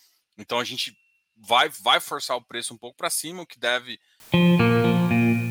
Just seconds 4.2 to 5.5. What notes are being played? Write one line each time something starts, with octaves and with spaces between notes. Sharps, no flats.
F3
A#2 A#3
F3
A#2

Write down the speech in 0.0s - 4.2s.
Então a gente vai, vai forçar o preço um pouco para cima, o que deve